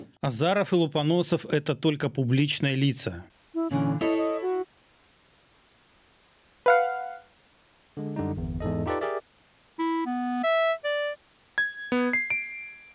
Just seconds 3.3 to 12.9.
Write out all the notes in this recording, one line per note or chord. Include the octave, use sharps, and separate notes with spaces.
E4
A#2 D3 E3 C#4
E4 A4 C#5 D#5
D#5
F#4
B4 F5 F#5
D3 G#3
F#2 D3 G3 D#4
G1 E2
E2 G#2 A4 D#5
D#4 F4 G4 A4 B4 D5
G4 G#4 A#4 D5 E5
E4
B3
E5
D5
G#6
B3
C7
D7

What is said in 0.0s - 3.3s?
Азаров и Лупаносов– это только публичные лица.